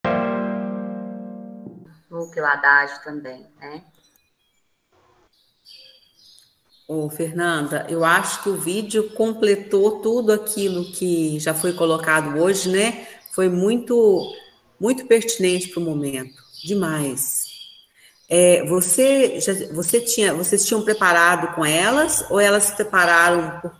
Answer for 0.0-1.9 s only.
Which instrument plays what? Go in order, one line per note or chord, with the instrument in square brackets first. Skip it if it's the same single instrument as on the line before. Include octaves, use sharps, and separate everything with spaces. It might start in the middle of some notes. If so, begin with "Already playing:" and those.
[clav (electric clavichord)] F3 G3 A#3 G4 C5 E5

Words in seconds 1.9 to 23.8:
no adágio também, né? Ô, Fernanda, eu acho que o vídeo completou tudo aquilo que já foi colocado hoje, né? Foi muito, muito pertinente para o momento, demais. É, você, já, você tinha, vocês tinham preparado com elas ou elas se prepararam por